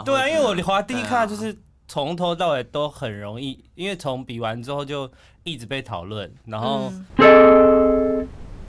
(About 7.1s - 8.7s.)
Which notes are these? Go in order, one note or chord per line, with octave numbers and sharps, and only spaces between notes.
C4 G#4 A4 D#5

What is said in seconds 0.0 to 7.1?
对啊，因为我滑 D 卡就是 从头到尾都很容易，因为从比完之后就一直被讨论，然后